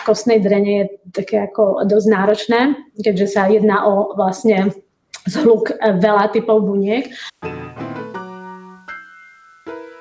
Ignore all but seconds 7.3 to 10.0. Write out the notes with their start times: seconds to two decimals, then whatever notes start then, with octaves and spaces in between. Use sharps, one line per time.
7.42 F2 B2 D3 A4 D#7 E7
7.76 A#2 D#3 B3 C4 E4
7.96 A3 B4
8.14 F#3 A#5 D6 F#6
8.88 E6 F#6 G6 C7
9.66 E4 A#4 B4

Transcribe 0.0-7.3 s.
v kostnej drene je také ako dosť náročné, keďže sa jedná o vlastne zhluk e, veľa typov buniek,